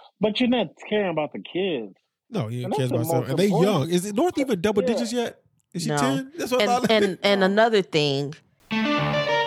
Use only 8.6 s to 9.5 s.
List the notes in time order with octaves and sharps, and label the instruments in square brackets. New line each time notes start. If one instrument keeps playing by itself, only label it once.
[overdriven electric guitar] A3
D4
D2
D5
A#4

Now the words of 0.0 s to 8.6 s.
but you're not caring about the kids. No, he And cares that's about something. most And they young. Is it North even double Yeah. digits yet? Is she No. 10? That's what I and thought. and and another thing,